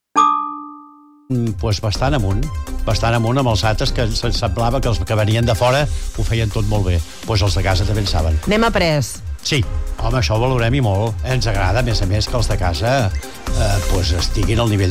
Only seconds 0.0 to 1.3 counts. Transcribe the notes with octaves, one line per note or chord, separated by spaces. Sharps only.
D4 A5 D6 D#6